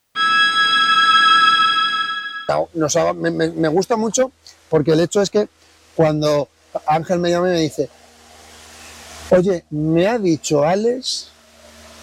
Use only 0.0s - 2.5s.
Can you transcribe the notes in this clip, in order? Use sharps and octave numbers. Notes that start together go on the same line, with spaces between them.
E6 G#6